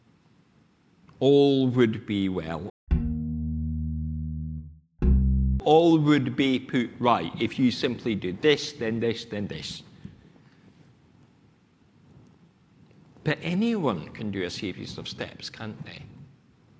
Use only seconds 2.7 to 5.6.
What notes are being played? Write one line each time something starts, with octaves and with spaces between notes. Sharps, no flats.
D#2
C2